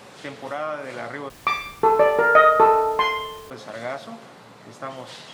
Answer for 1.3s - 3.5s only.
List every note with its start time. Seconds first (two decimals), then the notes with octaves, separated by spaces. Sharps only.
1.47 D6
1.83 A4
1.99 D5
2.19 A#4
2.35 D#5
2.60 A4
2.99 C6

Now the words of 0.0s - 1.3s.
temporada del arribo